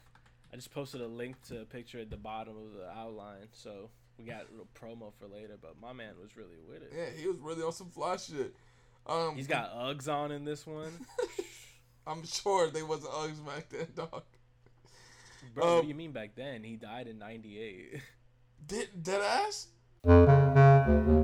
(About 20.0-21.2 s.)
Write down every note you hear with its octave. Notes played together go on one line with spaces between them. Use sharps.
F2
C#3
C#3
D2
D#2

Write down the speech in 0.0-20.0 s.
I just posted a link to a picture at the bottom of the outline, so we got a little promo for later. But my man was really with it. Yeah, he was really on some fly shit. Um, He's got Uggs on in this one, I'm sure they wasn't Uggs back then, dog. Bro. what Um, do you mean back then? He died in '98. Did dead ass?